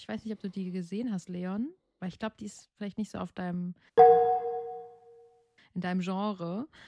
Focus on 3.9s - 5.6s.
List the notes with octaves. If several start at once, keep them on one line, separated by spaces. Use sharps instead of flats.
A#4 F#5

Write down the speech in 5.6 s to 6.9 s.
in deinem Genre.